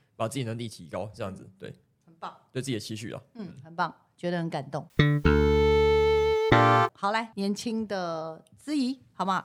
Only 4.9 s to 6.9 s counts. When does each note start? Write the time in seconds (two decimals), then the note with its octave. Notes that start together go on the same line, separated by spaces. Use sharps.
4.99 D3
5.25 D2 A4
6.52 A#2 D4 F4 G4 A4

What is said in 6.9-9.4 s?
好，来年轻的资怡，好吗？